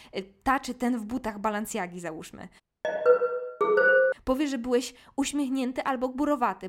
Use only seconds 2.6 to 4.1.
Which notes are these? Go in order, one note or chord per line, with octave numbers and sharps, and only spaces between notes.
D#5
B4
G#4
C5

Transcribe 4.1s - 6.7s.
Powie, że byłeś uśmiechnięty albo gburowaty.